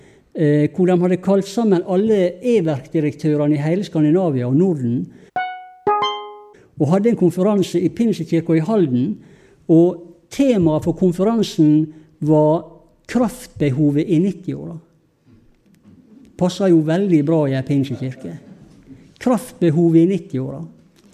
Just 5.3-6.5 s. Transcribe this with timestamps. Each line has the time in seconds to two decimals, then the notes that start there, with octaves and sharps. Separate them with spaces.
5.36 F#5
5.87 G#4
6.02 C6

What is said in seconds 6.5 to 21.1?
Og hadde en konferanse i Pinsekirka i Halden. Og Temaet for konferansen var kraftbehovet i 90-åra. Passer jo veldig bra i ei pinsekirke. Kraftbehovet i 90-åra.